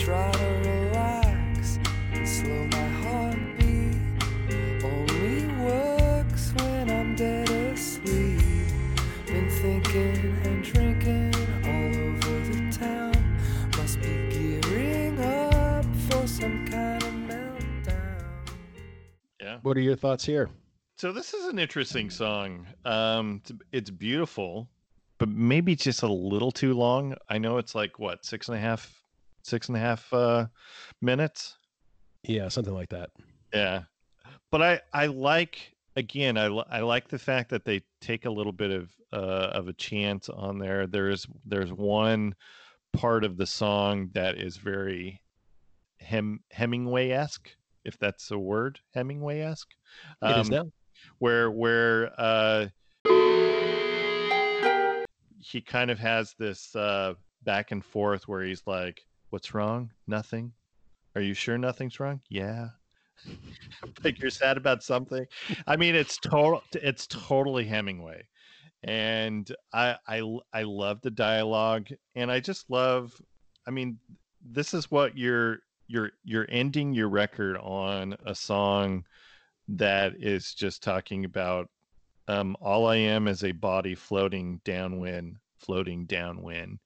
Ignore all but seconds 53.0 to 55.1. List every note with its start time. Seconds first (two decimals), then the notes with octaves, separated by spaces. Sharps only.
53.06 F#4 G#4 A4 E5
54.31 G5
54.63 G4 A#4 G5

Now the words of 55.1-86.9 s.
he kind of has this uh back and forth where he's like what's wrong? Nothing. Are you sure nothing's wrong? Yeah. Like you're sad about something? I mean it's total it's totally hemingway. And I, I i love the dialogue and i just love i mean this is what you're you're you're ending your record on a song that is just talking about um, all I am is a body floating downwind, floating downwind.